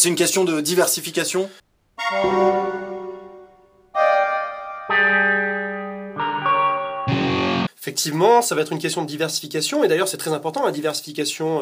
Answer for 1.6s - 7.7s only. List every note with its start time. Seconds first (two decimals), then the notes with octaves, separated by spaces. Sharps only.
1.99 F5 A#5 C#6
2.12 G3
2.24 F#4
3.96 D5 D#5 F5 G5 D6
4.89 G3 G4 G#4
6.16 D3 A#4
6.42 G4 C#5
7.08 C#3 F#3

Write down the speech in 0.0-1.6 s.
C'est une question de diversification?